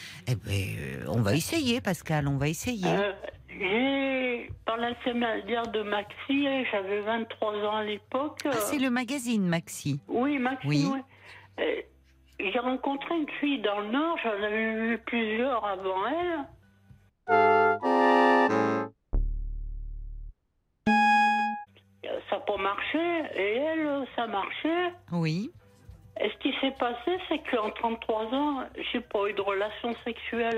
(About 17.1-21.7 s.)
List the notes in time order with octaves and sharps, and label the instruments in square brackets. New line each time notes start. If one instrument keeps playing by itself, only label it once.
[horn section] G#2 G4 A4 F5
C4 F4 G#4 D5 A5 A#5
A2 G3 C#4 G#4 A4 C5
[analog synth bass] D1
[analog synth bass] A3 [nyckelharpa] G#5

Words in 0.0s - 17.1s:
Eh bien, euh, on va essayer, Pascal, on va essayer. Euh, j'ai, par l'intermédiaire de Maxi, j'avais 23 ans à l'époque. Ah, c'est le magazine Maxi Oui, Maxi, oui. oui. J'ai rencontré une fille dans le Nord, j'en avais vu plusieurs avant elle.